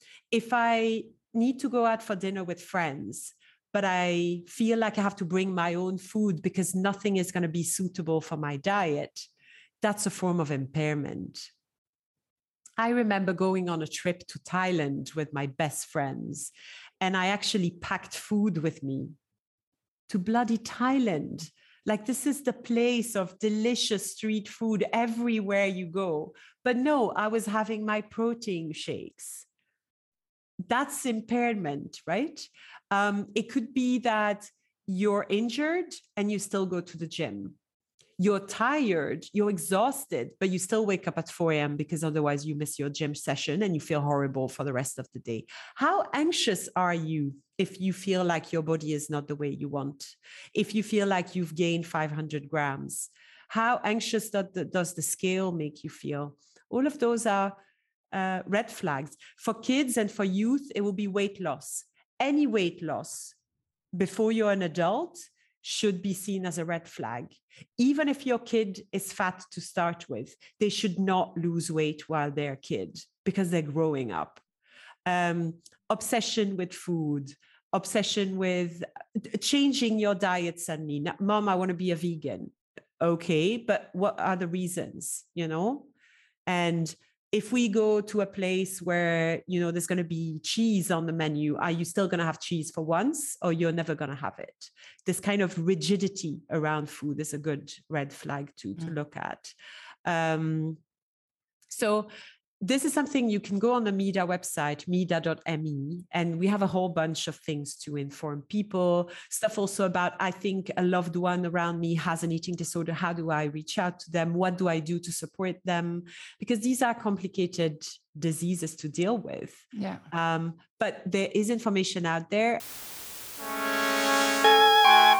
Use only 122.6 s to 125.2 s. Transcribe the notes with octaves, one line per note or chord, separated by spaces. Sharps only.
G#3 A3 C#4
A4 G#5
A3 F#4 G5 C6 C#6